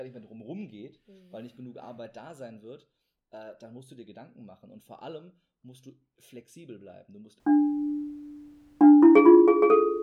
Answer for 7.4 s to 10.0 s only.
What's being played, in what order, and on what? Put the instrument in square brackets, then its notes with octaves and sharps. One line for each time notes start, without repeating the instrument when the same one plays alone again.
[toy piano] D4
D4
E4
G#4
F4
G#4
G#4
A4